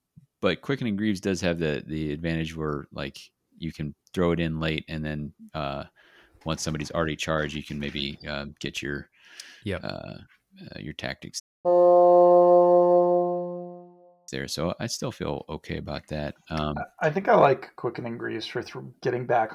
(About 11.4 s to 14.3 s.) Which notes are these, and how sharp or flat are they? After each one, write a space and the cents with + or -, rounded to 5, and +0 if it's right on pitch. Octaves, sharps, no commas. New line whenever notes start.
F3 +15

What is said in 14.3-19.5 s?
there. So I still feel okay about that. Um, I think I like quickening greaves for th- getting back